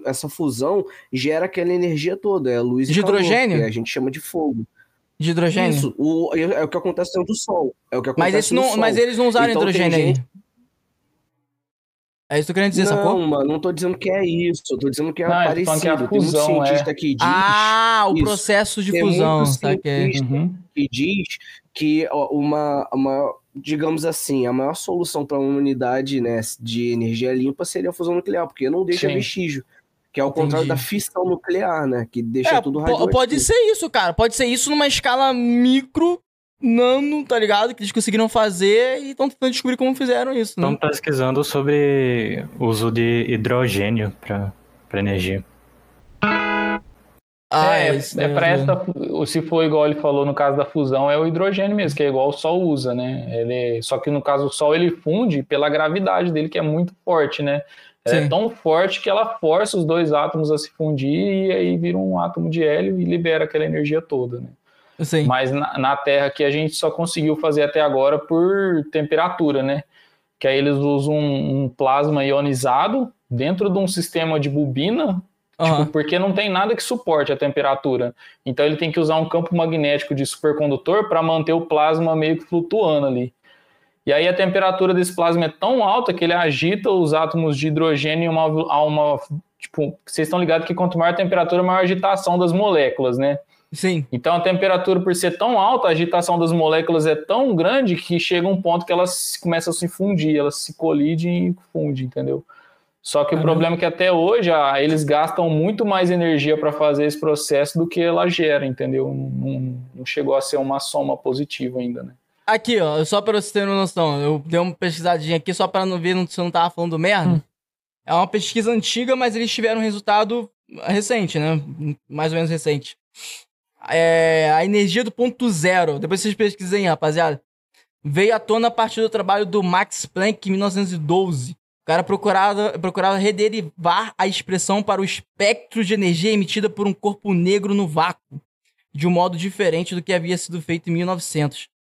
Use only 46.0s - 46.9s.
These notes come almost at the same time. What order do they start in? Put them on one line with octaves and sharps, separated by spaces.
G#3 A4 E4 B4 G#4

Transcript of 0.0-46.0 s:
essa fusão gera aquela energia toda, é luz de hidrogênio? que a gente chama de fogo. De hidrogênio? Isso, o, é, é o que acontece dentro do Sol. É o que acontece mas, não, mas eles não usaram então, hidrogênio gente... aí. É isso que eu querendo dizer, não, sacou? Não, mano, não tô dizendo que é isso. Eu tô dizendo que é não, parecido. Que é fusão, Tem um cientista é. que diz... Ah, o isso. processo de Tem fusão. Tá que... Uhum. que diz que uma, uma digamos assim, a maior solução para uma unidade né, de energia limpa seria a fusão nuclear, porque não deixa Sim. vestígio. Que é o contrário da fissão nuclear, né? Que deixa é, tudo radioativo. Pode ser isso, cara. Pode ser isso numa escala micro, nano, tá ligado? Que eles conseguiram fazer e estão tentando descobrir como fizeram isso. Estão né? pesquisando sobre uso de hidrogênio para energia.